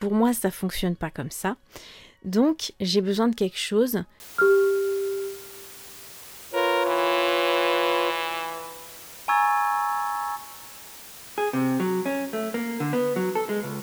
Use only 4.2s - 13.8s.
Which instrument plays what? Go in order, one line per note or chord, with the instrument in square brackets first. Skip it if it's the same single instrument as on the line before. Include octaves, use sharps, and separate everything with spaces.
[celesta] G4 F6
[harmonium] F4 B4 C#5 [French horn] A#4
[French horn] E3
[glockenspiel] G#5 A#5 C#6 E6 G#6 A6
[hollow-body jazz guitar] G#4
C3
F#3
C#4
A3
A#3
D3
B3
F#3
A4
G#3
C#2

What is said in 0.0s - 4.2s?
Pour moi, ça fonctionne pas comme ça. Donc, j'ai besoin de quelque chose